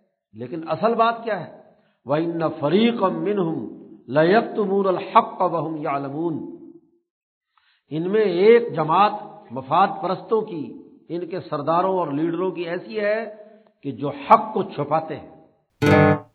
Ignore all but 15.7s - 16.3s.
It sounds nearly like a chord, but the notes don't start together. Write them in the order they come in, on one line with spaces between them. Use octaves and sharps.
D3 G2 D#3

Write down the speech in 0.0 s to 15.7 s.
لیکن اصل بات کیا ہے؟ وہ ان فریق امن ہوں لیت مور الحق بہم یا ان میں ایک جماعت مفاد پرستوں کی، ان کے سرداروں اور لیڈروں کی ایسی ہے کہ جو حق کو چھپاتے ہیں۔